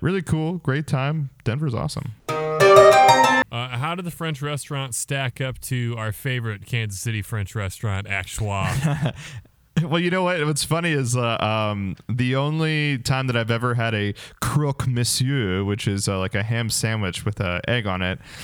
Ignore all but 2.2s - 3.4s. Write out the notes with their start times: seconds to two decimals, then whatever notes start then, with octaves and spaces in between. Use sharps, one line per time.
2.29 D#3
2.60 G3 D5
2.76 D#5
2.91 C4 G5
3.09 A#5
3.24 C4 A5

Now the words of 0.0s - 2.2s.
really cool, great time. Denver's awesome.